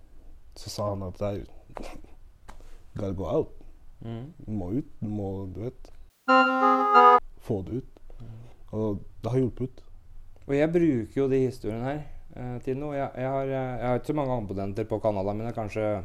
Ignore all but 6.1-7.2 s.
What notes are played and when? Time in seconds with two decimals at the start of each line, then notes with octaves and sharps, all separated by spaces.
6.28 C4 F6
6.45 C4
6.61 G#4
6.78 G#4
6.94 B3 F6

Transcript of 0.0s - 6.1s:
Så sa han at det er Gotta go out. Mm. Du må ut. Du må, du vet,